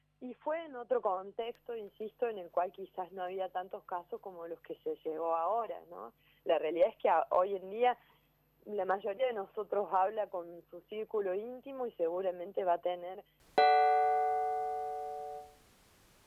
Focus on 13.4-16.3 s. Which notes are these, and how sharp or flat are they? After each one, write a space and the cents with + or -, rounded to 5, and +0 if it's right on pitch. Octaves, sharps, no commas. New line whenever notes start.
A4 +0 D5 -15 F#5 +0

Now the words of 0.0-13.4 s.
y fue en otro contexto, insisto, en el cual quizás no había tantos casos como los que se llegó ahora, ¿no? La realidad es que hoy en día la mayoría de nosotros habla con su círculo íntimo y seguramente va a tener